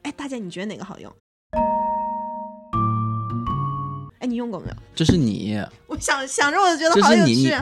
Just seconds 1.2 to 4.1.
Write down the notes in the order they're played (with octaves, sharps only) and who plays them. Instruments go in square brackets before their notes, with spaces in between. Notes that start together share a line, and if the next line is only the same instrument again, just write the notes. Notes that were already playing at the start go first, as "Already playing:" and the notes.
[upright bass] G#3 A#3 [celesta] D#5 A#5
[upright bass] A2 F#3 [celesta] D6
[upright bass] A#2
[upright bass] G2 C#3 [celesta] C#6